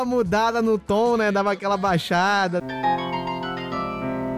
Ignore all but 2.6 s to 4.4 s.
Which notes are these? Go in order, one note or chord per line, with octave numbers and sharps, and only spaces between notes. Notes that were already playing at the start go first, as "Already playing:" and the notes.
Already playing: C3
G5 A5
F3 G#5 A#5
B5 C#6
C3 A#5 C6
A#5 C6
C3 E5 F#5
D#5 F5
C#2 D5 E5
C3